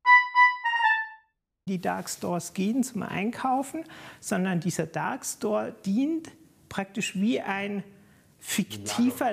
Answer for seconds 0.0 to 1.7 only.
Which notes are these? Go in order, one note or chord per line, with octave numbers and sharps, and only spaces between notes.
B5
B5
A#5
A#5
A5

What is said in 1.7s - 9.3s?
die Dark Stores gehen zum Einkaufen, sondern dieser Dark Store dient praktisch wie ein fiktiver